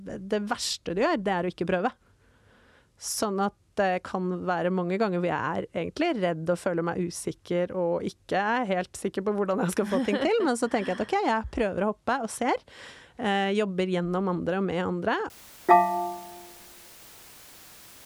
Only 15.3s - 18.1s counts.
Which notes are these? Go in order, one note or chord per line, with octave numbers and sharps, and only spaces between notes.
F4 E5 F5 A5 D6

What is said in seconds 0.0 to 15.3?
det verste du gjør, det er å ikke prøve. Sånn at det kan være mange ganger hvor jeg er egentlig redd og føler meg usikker og ikke er helt sikker på hvordan jeg skal få ting til, men så tenker jeg at ok, jeg prøver å hoppe og ser. eh, Jobber gjennom andre og med andre,